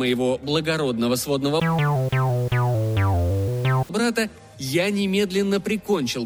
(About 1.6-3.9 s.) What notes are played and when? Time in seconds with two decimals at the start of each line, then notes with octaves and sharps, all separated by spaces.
1.61 E3
1.79 D3
1.96 C3
2.12 C3
2.30 B2
2.52 B2
2.74 A2
2.97 G2
3.13 F2
3.30 G2
3.48 B2
3.65 C3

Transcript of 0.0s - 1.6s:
моего благородного сводного